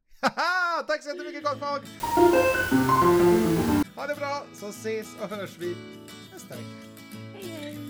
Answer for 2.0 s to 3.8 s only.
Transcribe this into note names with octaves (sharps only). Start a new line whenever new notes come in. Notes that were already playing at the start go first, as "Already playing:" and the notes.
A#5
F4
C5
F#6
C3
C6
F3
F3
A3
E3
D#2
G2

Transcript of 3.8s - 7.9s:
Ha det bra, så ses och hörs vi nästa vecka. Hej hej!